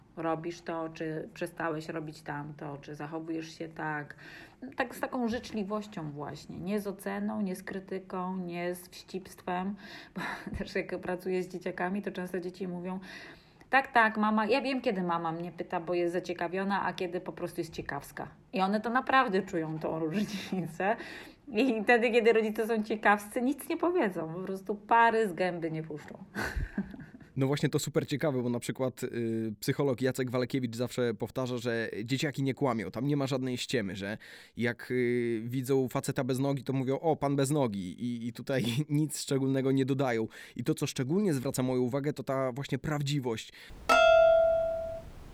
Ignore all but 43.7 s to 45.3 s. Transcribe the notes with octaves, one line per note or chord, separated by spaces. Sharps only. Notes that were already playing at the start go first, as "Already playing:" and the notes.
E5 F5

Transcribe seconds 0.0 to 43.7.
robisz to, czy przestałeś robić tamto, czy zachowujesz się tak. Tak z taką życzliwością właśnie, nie z oceną, nie z krytyką, nie z wścibstwem, bo też jak pracuję z dzieciakami, to często dzieci mówią, tak, tak, mama, ja wiem, kiedy mama mnie pyta, bo jest zaciekawiona, a kiedy po prostu jest ciekawska. I one to naprawdę czują tą różnicę. I wtedy, kiedy rodzice są ciekawscy, nic nie powiedzą, po prostu pary z gęby nie puszczą. No właśnie to super ciekawe, bo na przykład y, psycholog Jacek Walekiewicz zawsze powtarza, że dzieciaki nie kłamią, tam nie ma żadnej ściemy, że jak y, widzą faceta bez nogi, to mówią, o, pan bez nogi i, i tutaj nic szczególnego nie dodają. I to, co szczególnie zwraca moją uwagę, to ta właśnie prawdziwość.